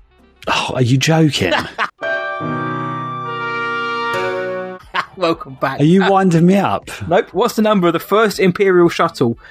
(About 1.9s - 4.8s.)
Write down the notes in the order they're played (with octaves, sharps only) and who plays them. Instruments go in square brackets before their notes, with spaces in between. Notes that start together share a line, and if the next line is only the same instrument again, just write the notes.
[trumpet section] F#4 G5 [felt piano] D5 E5 G6 [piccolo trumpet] D6
[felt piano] B2 D#3 [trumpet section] C#4 D#4 E4
[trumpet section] A#4
[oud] F#3